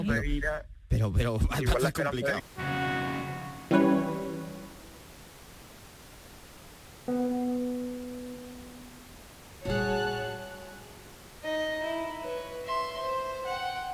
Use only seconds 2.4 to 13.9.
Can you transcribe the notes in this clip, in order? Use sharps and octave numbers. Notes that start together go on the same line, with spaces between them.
F2 C#3 F#4
E3 G3 C#4 B4 C#5
B3
A#1 G3 F#4 G#4 C#5 A5 F#6
D#4 D#5
E4
B4 C#5
E5 C6
C5
F#5 G5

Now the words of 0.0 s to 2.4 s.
Pero, pero, pero igual la es esperanza de complicado.